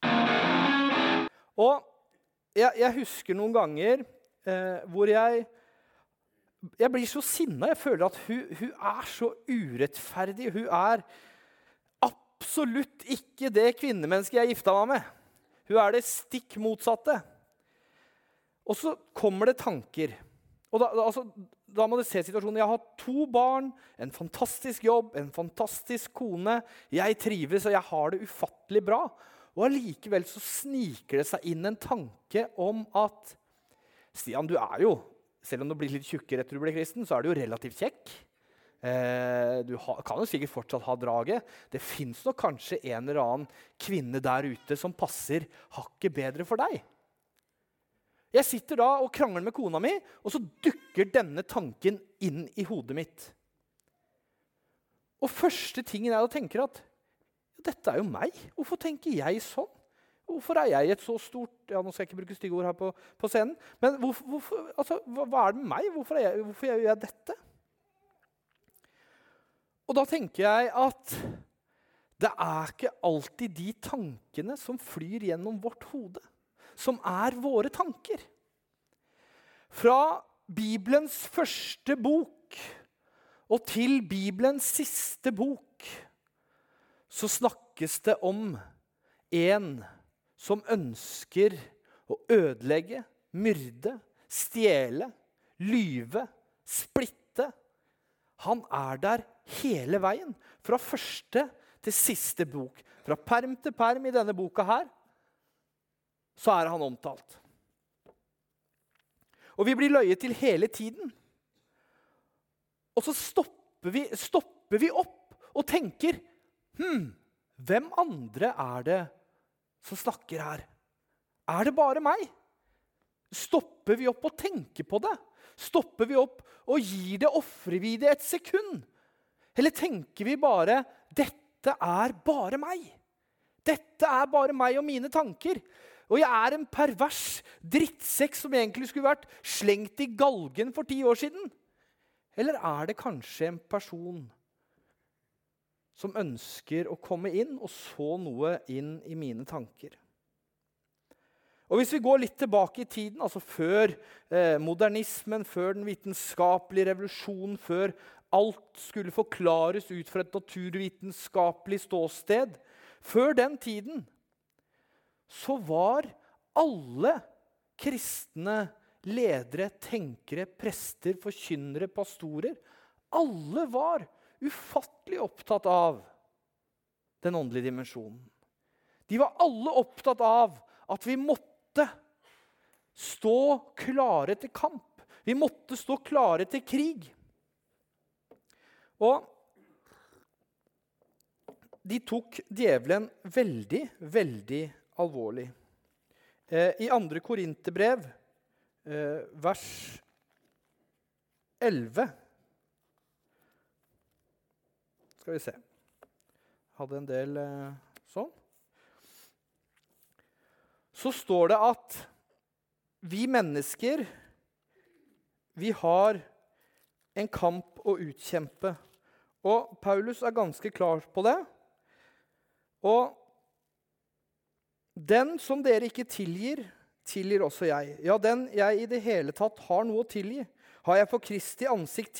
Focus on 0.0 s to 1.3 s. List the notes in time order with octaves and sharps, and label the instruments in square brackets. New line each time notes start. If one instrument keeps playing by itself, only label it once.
[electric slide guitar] D3 D#3 F#3 A#3 C4
F#4 G#4 A#4 D#5 F5 F#5
F3 F#3 A3 C4 D#4 F4
C#4
C4 D4 E4 F#4 G#4 D5